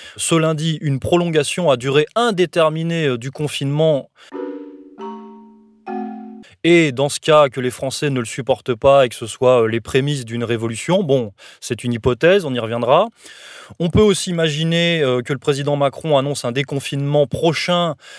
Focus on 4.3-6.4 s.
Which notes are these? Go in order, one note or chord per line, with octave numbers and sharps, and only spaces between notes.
C#4 D4 F#4 G4 A#4 B4
A3 G4 A#5 C#6
A3 C4 F#4 F#5 G5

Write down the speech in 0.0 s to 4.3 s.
ce lundi une prolongation à durée indéterminée euh, du confinement